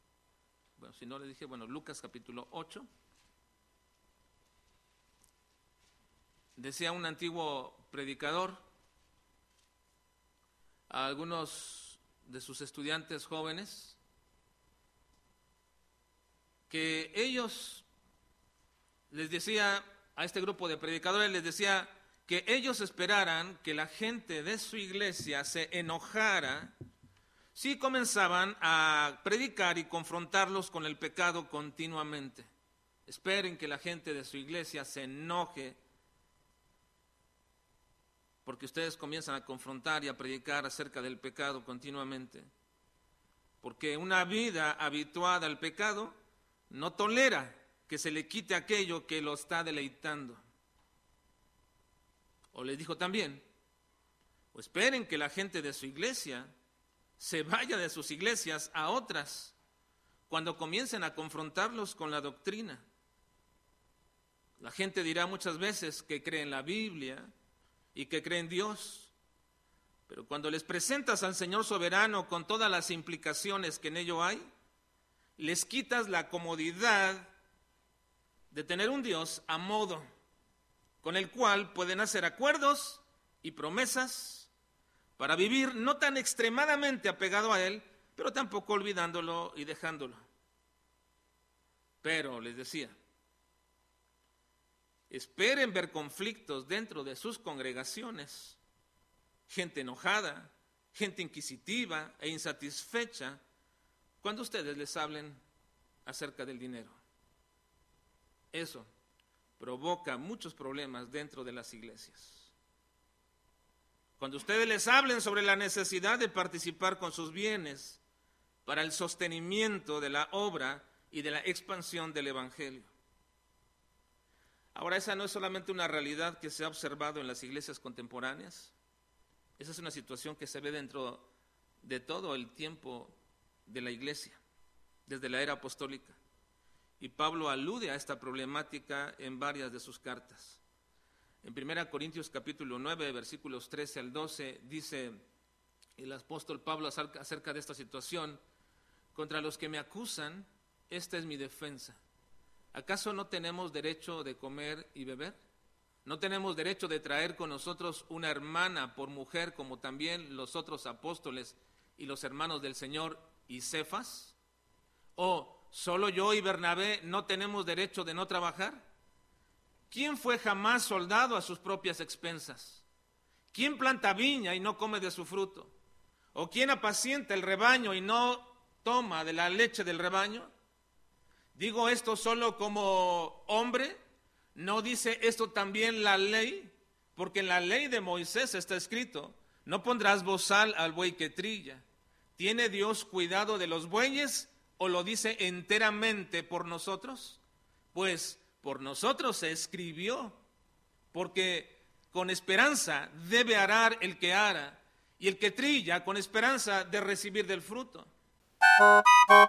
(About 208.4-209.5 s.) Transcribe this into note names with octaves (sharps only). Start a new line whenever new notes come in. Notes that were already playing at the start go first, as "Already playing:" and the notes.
F#5 G5 A5
G#3 F#5
B5 D#6
G#3 G5 C#6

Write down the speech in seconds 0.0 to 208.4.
Bueno, si no le dije, bueno, Lucas capítulo 8. Decía un antiguo predicador, a algunos de sus estudiantes jóvenes que ellos les decía a este grupo de predicadores, les decía que ellos esperaran que la gente de su iglesia se enojara si comenzaban a predicar y confrontarlos con el pecado continuamente. Esperen que la gente de su iglesia se enoje porque ustedes comienzan a confrontar y a predicar acerca del pecado continuamente. Porque una vida habituada al pecado no tolera que se le quite aquello que lo está deleitando. O les dijo también, o esperen que la gente de su iglesia se vaya de sus iglesias a otras cuando comiencen a confrontarlos con la doctrina. La gente dirá muchas veces que cree en la Biblia, y que creen Dios. Pero cuando les presentas al Señor soberano con todas las implicaciones que en ello hay, les quitas la comodidad de tener un Dios a modo, con el cual pueden hacer acuerdos y promesas para vivir no tan extremadamente apegado a Él, pero tampoco olvidándolo y dejándolo. Pero, les decía, esperen ver conflictos dentro de sus congregaciones, gente enojada, gente inquisitiva e insatisfecha, cuando ustedes les hablen acerca del dinero. Eso provoca muchos problemas dentro de las iglesias. Cuando ustedes les hablen sobre la necesidad de participar con sus bienes para el sostenimiento de la obra y de la expansión del Evangelio. Ahora, esa no es solamente una realidad que se ha observado en las iglesias contemporáneas, esa es una situación que se ve dentro de todo el tiempo de la iglesia, desde la era apostólica. y Pablo alude a esta problemática en varias de sus cartas. En 1 Corintios capítulo 9, versículos 13 al 12, dice el apóstol Pablo acerca de esta situación, contra los que me acusan, esta es mi defensa. ¿Acaso no tenemos derecho de comer y beber? ¿No tenemos derecho de traer con nosotros una hermana por mujer como también los otros apóstoles y los hermanos del Señor y Cefas? ¿O solo yo y Bernabé no tenemos derecho de no trabajar? ¿Quién fue jamás soldado a sus propias expensas? ¿Quién planta viña y no come de su fruto? ¿O quién apacienta el rebaño y no toma de la leche del rebaño? Digo esto solo como hombre, no dice esto también la ley, porque en la ley de Moisés está escrito, no pondrás bozal al buey que trilla. ¿Tiene Dios cuidado de los bueyes o lo dice enteramente por nosotros? Pues por nosotros se escribió, porque con esperanza debe arar el que ara, y el que trilla con esperanza de recibir del fruto.